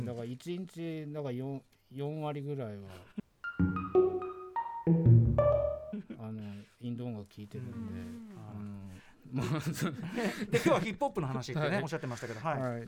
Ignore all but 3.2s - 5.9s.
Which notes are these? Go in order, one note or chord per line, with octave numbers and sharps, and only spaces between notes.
F6
F#2
D#6
F#4
D#6
A#5
E3
A#2
D2
D5
D#5